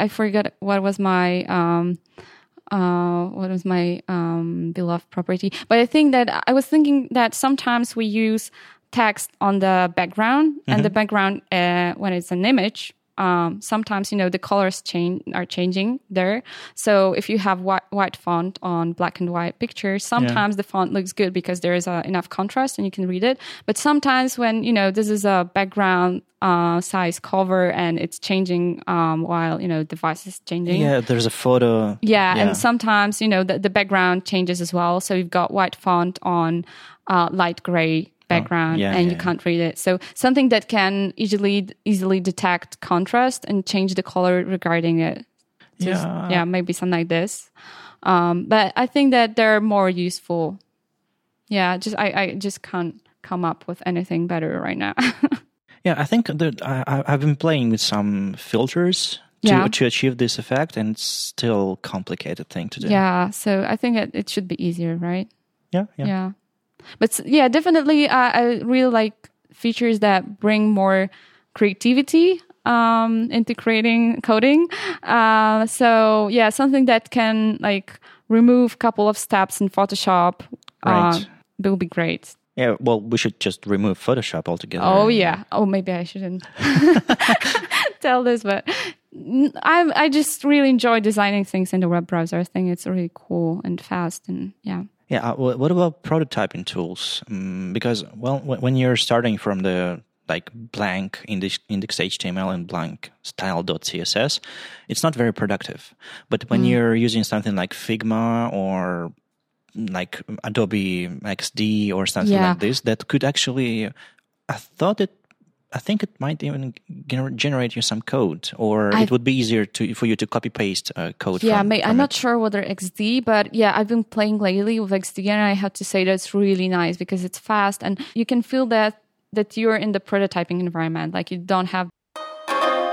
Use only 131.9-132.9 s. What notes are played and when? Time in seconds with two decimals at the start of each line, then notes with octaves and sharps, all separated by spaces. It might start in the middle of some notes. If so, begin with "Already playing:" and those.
132.16 D#5
132.48 G3 G#3 C#4 C5
132.61 C4 F4 D#5